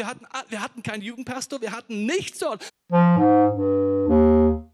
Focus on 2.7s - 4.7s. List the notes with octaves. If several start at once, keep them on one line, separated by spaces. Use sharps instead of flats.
F3
G#2
G2
D#2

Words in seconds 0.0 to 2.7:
wir hatten, wir hatten keinen Jugendpastor, wir hatten nichts dort.